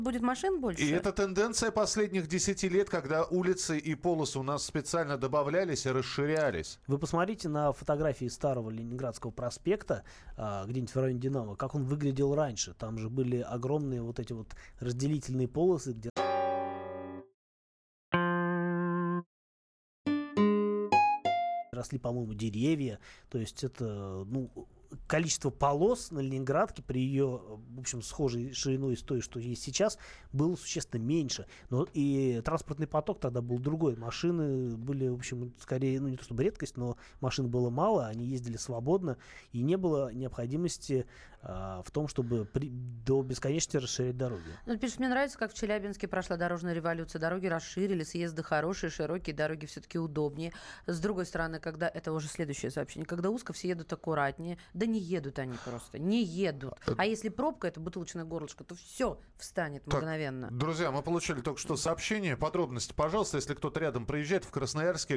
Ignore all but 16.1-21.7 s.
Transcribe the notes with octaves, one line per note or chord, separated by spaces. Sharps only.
F#2 G3 C#4 G5
F3
D4
G#3
G#5
F5